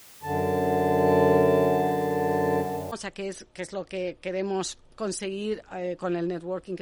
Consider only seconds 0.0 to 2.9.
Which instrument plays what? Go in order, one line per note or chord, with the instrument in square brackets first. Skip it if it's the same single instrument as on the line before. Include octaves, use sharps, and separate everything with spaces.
[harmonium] F#2 D3 A5